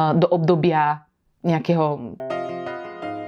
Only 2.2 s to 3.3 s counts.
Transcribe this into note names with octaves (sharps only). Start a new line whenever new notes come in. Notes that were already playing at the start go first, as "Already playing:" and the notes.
Already playing: C3
F3 D#5 F5
F3
B3 D#5 F5
G#3
G#2 D#5 F5